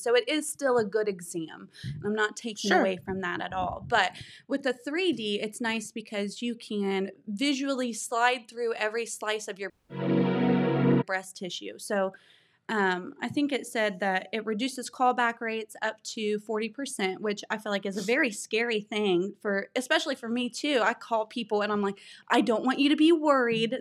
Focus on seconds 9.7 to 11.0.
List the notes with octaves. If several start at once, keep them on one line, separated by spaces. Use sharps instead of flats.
C#3 F#3 B3 E4 A#4
A#4